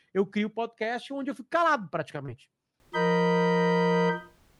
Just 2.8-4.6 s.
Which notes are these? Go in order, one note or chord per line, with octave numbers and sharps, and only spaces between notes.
F3 A#4 D#5 B5 G6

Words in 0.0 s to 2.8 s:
eu crio o podcast onde eu fico calado praticamente.